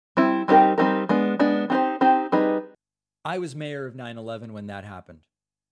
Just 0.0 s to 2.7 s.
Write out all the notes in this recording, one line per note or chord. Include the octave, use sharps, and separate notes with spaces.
G3 C4 E4
G3 C4 D#4 G4 A#4
G3 C4 D#4 G4 A#4
G#3 B3 D4
G#3 B3 D4
C4 D#4 G4 C5
C4 D#4 G4 C5
G3 C4 D#4 G#4 B4